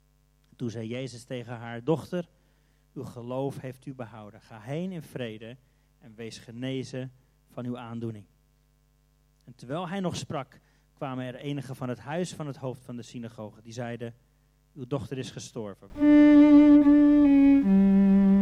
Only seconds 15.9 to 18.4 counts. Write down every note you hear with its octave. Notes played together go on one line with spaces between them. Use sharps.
D4
D4
C#4
G3